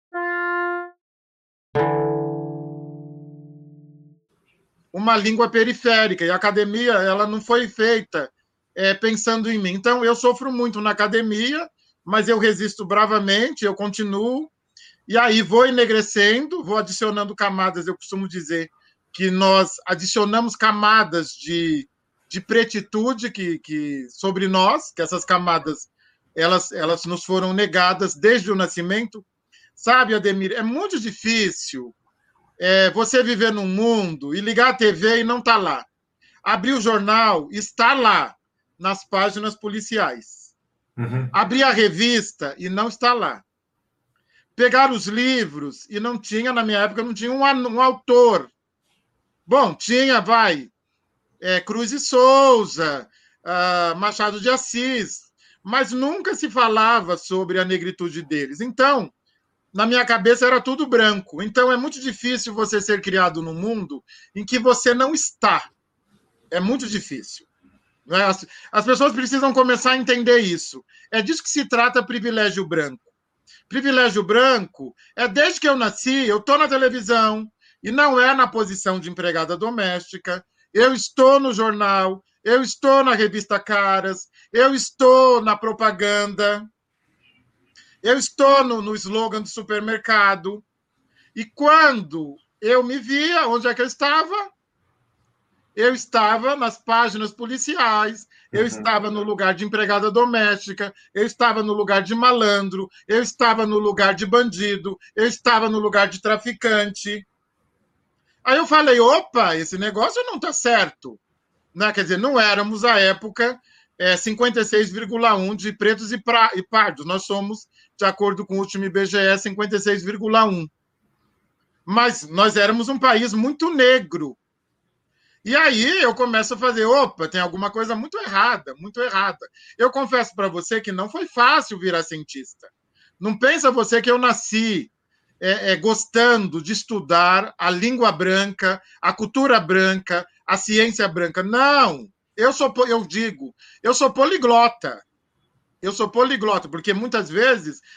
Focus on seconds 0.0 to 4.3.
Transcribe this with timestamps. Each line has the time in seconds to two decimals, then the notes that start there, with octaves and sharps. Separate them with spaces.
0.15 F4
1.75 D3 E3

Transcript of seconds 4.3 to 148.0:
uma língua periférica. E a academia ela não foi feita é, pensando em mim. Então, eu sofro muito na academia, mas eu resisto bravamente, eu continuo, e aí vou enegrecendo, vou adicionando camadas. Eu costumo dizer que nós adicionamos camadas de, de pretitude que, que sobre nós, que essas camadas elas, elas nos foram negadas desde o nascimento. Sabe, Ademir, é muito difícil é, você viver num mundo e ligar a TV e não estar tá lá. Abrir o jornal, está lá nas páginas policiais. Uhum. Abrir a revista e não está lá. Pegar os livros e não tinha, na minha época, não tinha um, um autor. Bom, tinha, vai, é, Cruz e Souza, uh, Machado de Assis, mas nunca se falava sobre a negritude deles. Então, na minha cabeça era tudo branco. Então é muito difícil você ser criado num mundo em que você não está. É muito difícil. As, as pessoas precisam começar a entender isso. É disso que se trata privilégio branco. Privilégio branco é desde que eu nasci, eu estou na televisão, e não é na posição de empregada doméstica, eu estou no jornal, eu estou na revista Caras, eu estou na propaganda, eu estou no, no slogan do supermercado. E quando eu me via, onde é que eu estava? eu estava nas páginas policiais, eu uhum. estava no lugar de empregada doméstica, eu estava no lugar de malandro, eu estava no lugar de bandido, eu estava no lugar de traficante. Aí eu falei: opa, esse negócio não está certo. Né? Quer dizer, não éramos à época é, 56,1 de pretos e, pra, e pardos, nós somos, de acordo com o último IBGE, 56,1. Mas nós éramos um país muito negro e aí eu começo a fazer, opa, tem alguma coisa muito errada, muito errada. Eu confesso para você que não foi fácil virar cientista. Não pensa você que eu nasci é, é, gostando de estudar a língua branca, a cultura branca, a ciência branca. Não, eu sou, eu digo, eu sou poliglota. Eu sou poliglota, porque muitas vezes